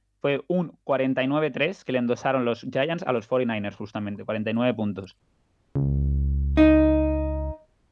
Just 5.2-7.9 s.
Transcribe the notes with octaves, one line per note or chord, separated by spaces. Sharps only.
C#2
D#4